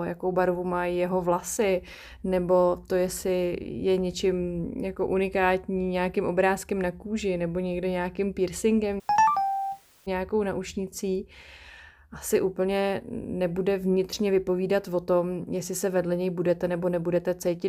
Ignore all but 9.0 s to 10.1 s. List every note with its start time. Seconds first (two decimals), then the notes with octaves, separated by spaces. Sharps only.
9.09 G#5
9.18 A5
9.27 D6
9.37 G5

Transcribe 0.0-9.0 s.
jakou barvu mají jeho vlasy, nebo to, jestli je něčím jako unikátní, nějakým obrázkem na kůži, nebo někde nějakým piercingem,